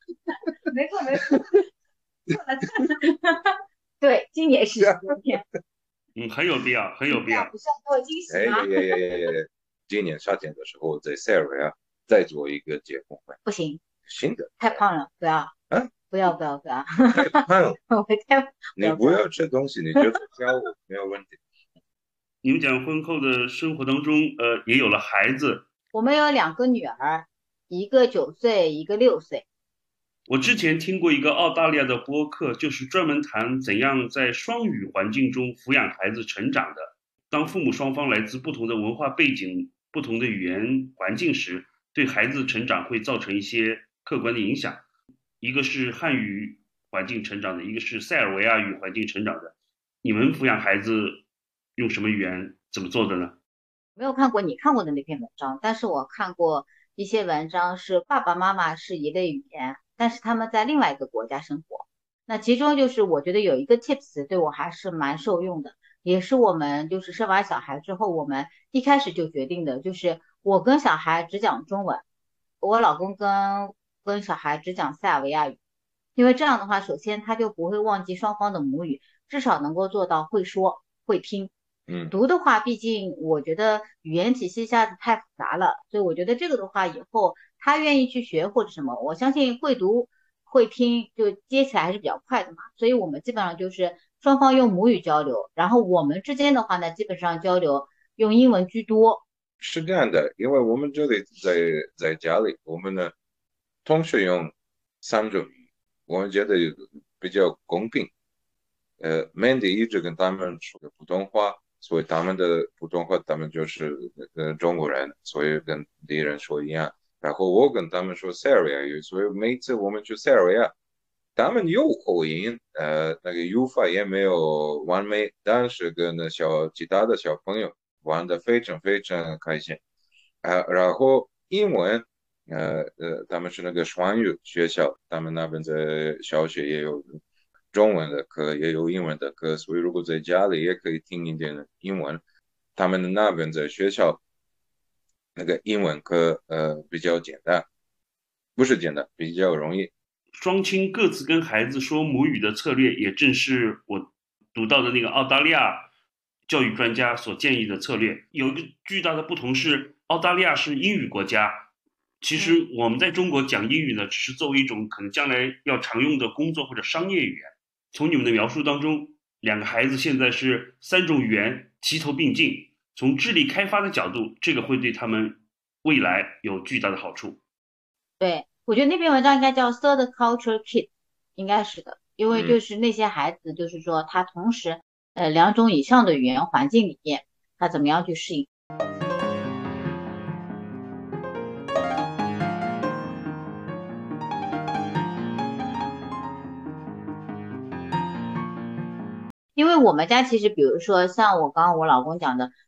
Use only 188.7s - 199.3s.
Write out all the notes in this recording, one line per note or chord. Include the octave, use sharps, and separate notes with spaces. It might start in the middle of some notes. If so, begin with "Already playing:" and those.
Already playing: D#3 F5
G2 D#5
F3 C#5
C5
G#2 C#5
C3
F2
F3
G#2
F3
G#2
C3
F2
F3 G#4
C5
A#2 A#4
C#3
C#5
F2 D#5
F5
G5
D#3 G#5
G#2 G#5
F3 F5
A#2 F5
D#3 C5
F2
D#3
G#2
F3 C#5
A#2
D#3
A#5
G2 G#5
G5
D#3 F5
G#5
G#2 G5
F3 A#5
A#2
C#3 G#5
F2 G5
A#5
C#3 G#5
F2
C6
C#3 A#5
F2
D#3
G#2
D#3
G#2
C3
F2
F3 A#5
A#2
F3 C#6
A#2
F3
G#2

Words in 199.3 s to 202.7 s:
因为我们家其实，比如说像我刚刚我老公讲的。